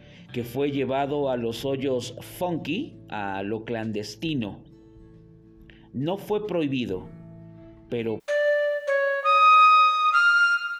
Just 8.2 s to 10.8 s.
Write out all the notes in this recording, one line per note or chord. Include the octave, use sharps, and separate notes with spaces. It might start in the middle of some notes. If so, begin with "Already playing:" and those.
D5
C#5
D#6
F6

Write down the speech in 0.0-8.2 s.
que fue llevado a los hoyos funky, a lo clandestino. No fue prohibido, pero